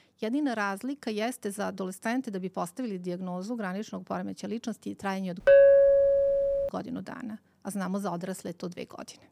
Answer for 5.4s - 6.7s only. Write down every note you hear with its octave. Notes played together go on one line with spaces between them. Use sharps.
C#5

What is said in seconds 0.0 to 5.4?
jedina razlika jeste za adolescente da bi postavili diagnozu graničnog poremeća ličnosti i trajanje od